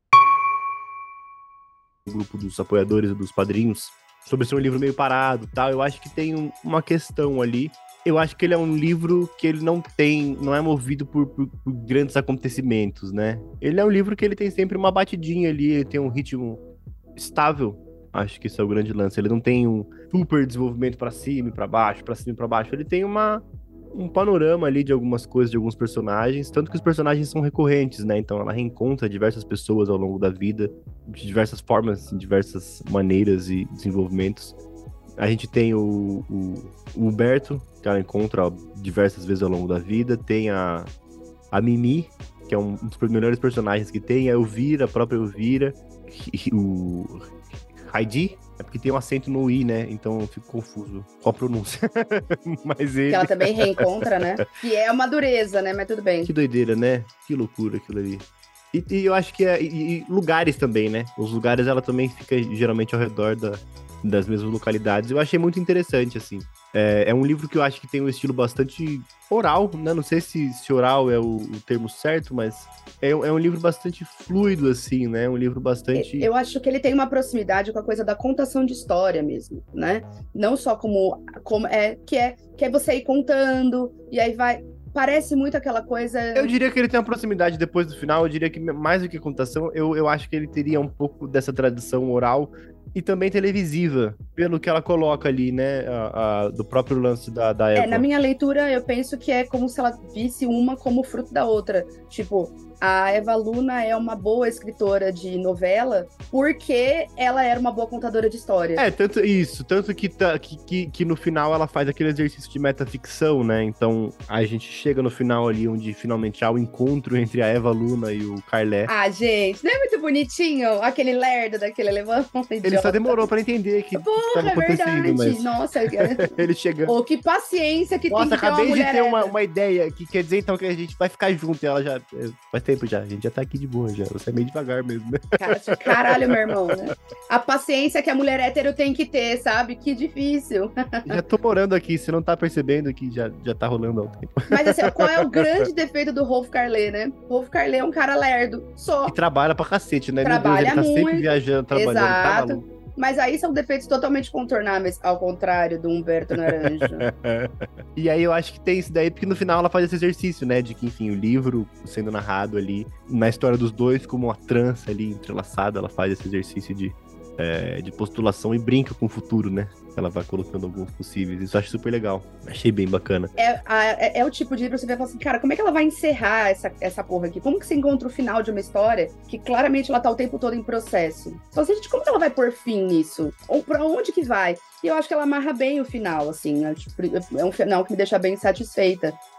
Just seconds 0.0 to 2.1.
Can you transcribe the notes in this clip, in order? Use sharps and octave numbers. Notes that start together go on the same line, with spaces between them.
C#6 D7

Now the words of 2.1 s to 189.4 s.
grupo dos apoiadores e dos padrinhos sobre ser um livro meio parado tal. Eu acho que tem um, uma questão ali eu acho que ele é um livro que ele não tem, não é movido por, por, por, grandes acontecimentos, né? Ele é um livro que ele tem sempre uma batidinha ali, ele tem um ritmo estável. Acho que isso é o grande lance. Ele não tem um super desenvolvimento para cima e para baixo, para cima e para baixo. Ele tem uma um panorama ali de algumas coisas, de alguns personagens, tanto que os personagens são recorrentes, né? Então ela reencontra diversas pessoas ao longo da vida, de diversas formas, de diversas maneiras e desenvolvimentos. A gente tem o, o, o Huberto, que ela encontra diversas vezes ao longo da vida. Tem a, a Mimi, que é um dos melhores personagens que tem. A Elvira, a própria Elvira. O Heidi, é porque tem um acento no I, né? Então eu fico confuso. Qual a pronúncia? Mas ele... Que ela também reencontra, né? Que é uma dureza, né? Mas tudo bem. Que doideira, né? Que loucura aquilo ali. E, e eu acho que é. E, e lugares também, né? Os lugares ela também fica geralmente ao redor da, das mesmas localidades. Eu achei muito interessante, assim. É, é, um livro que eu acho que tem um estilo bastante oral, né? Não sei se, se oral é o, o termo certo, mas é, é, um livro bastante fluido, assim, né? Um livro bastante. Eu acho que ele tem uma proximidade com a coisa da contação de história mesmo, né? Não só como, como é que é que é você ir contando e aí vai parece muito aquela coisa. Eu diria que ele tem uma proximidade depois do final. Eu diria que mais do que contação, eu, eu acho que ele teria um pouco dessa tradição oral e também televisiva, pelo que ela coloca ali, né? A, a, do próprio lance da, da Eva. É, na minha leitura, eu penso que é como se ela visse uma como fruto da outra. Tipo, a Eva Luna é uma boa escritora de novela porque ela era uma boa contadora de história. É, tanto isso, tanto que, tá, que, que, que, no final ela faz aquele exercício de metaficção, né? Então a gente chega no final ali onde finalmente há o encontro entre a Eva Luna e o Carlé. Ah, gente, não é muito bonitinho aquele lerdo daquele levante? Ele só demorou pra entender que Porra, é acontecendo, mas... Nossa, ele chegando. Oh, que paciência que Nossa, tem que acabei de ter uma, uma ideia que quer dizer então que a gente vai ficar junto. Ela já vai ter tempo já. A gente já tá aqui de boa já. Você é meio devagar mesmo, né? Cara, caralho, meu irmão, né? A paciência que a mulher hétero tem que ter, sabe? Que difícil. Já tô morando aqui, você não tá percebendo que já, já tá rolando há um tempo. Mas assim, qual é o grande defeito do Rolf Carlé, né? Rolf Carlé é um cara lerdo, só. Que trabalha pra cacete, né? Trabalha Deus, ele tá muito. sempre viajando, trabalhando. Exato. Tá. Mas aí são defeitos totalmente contornáveis, ao contrário do Humberto Naranja. e aí eu acho que tem isso daí, porque no final ela faz esse exercício, né? De que, enfim, o livro sendo narrado ali, na história dos dois, como uma trança ali entrelaçada, ela faz esse exercício de, é, de postulação e brinca com o futuro, né? Ela vai colocando alguns possíveis. Isso eu acho super legal. Achei bem bacana. É, é, é o tipo de livro que você vai falar assim, cara, como é que ela vai encerrar essa, essa porra aqui? Como que você encontra o final de uma história que claramente ela tá o tempo todo em processo? Então, assim, gente, como ela vai pôr fim nisso? Ou pra onde que vai? E eu acho que ela amarra bem o final, assim. É um final que me deixa bem satisfeita.